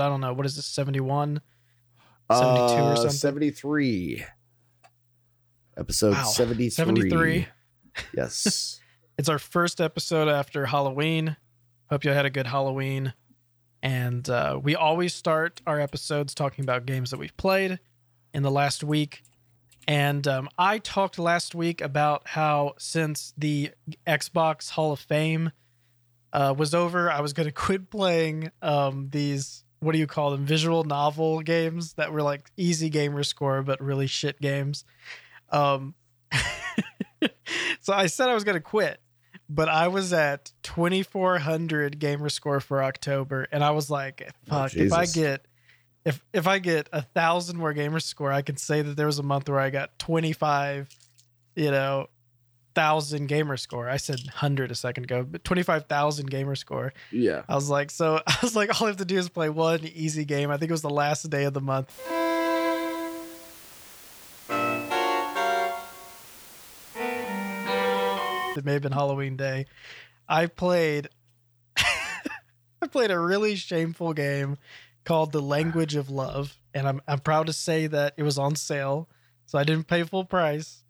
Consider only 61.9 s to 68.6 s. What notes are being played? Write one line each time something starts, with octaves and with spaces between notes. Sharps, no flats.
E4 C5
G2 A#2 E5
D4 F4 F#4 A#4 C5 C#5
G3 F#4 A#4 C#5 F5
A3 B3 A#4
G3 A#4
G3 B4
F#4 C6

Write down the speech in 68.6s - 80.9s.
It may have been Halloween day. I played I played a really shameful game called The Language of Love. And I'm I'm proud to say that it was on sale. So I didn't pay full price.